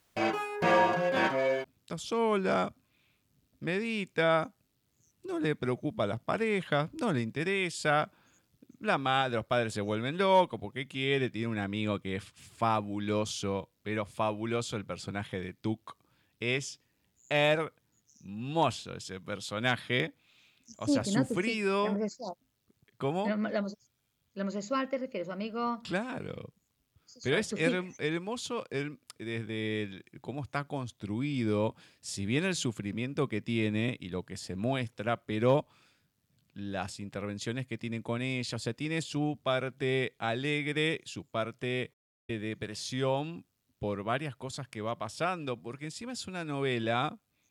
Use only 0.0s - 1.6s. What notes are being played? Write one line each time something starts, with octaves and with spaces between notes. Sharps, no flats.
G#2
G#4
G#2 F3 A#3
F3
G#2 F#3 C4
C3